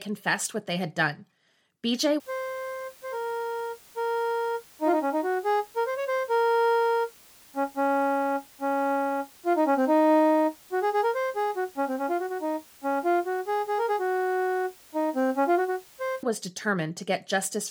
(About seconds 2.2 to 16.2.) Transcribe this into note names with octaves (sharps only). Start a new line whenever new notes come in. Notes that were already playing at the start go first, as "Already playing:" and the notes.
C5
C5
A#4
A#4
D#4
F4
D#4
C#4
D#4
F#4
G#4
A#4
C5
C#5
C5
A#4
C#4
C#4
C#4
F4
D#4
C#4
C4
D#4
F#4
G#4
G#4
A#4
C5
G#4
F#4
C#4
C4
C#4
F4
F#4
F#4
D#4
C#4
F4
F#4
G#4
G#4
A#4
G#4
F#4
D#4
C4
C#4
F4
F#4
F#4
C5